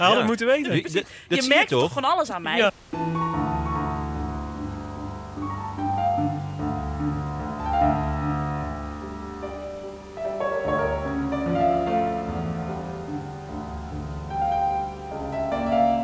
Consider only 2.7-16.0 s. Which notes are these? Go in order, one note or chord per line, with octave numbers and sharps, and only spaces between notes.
E3 A5
C#6
A#5
D2
A5
C#6
D2 A#5
D2
G2
G2
G2
C#6
A#5
A5
G2 G5
F5
D3
D2
D3
D2
A5
G5
F5
D2 E5
D3
D2
G3
G3 D5
G3
E5
G3 D5
C#5
A#4
D2 C#5
A#4
C#3
D5
F3
F5
E5
A3 F5
E2
G3
D3
D2
D2
G3 G5
F5
G5
G3
C#2
E5
A#3 D5
E5
F5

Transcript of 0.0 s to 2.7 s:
Hij had het Ja. moeten weten. Dat, dat je merkt toch? toch van alles aan mij. Ja.